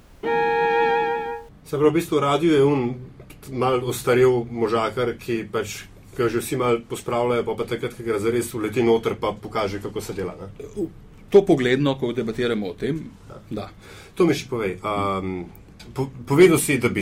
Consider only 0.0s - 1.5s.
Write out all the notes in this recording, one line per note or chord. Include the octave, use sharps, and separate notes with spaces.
A#4 G#5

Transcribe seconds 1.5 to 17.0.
Se pravi, v bistvu radio je un mal ostarel možakar, ki pač ga že vsi mal pospravljajo, pa, pa takrat, ko gre zares uleti noter, pa pokaže, kako se dela. Ne? To pogledno, ko debatiramo o tem, da. To mi še povej. Um, po, povedal si, da bi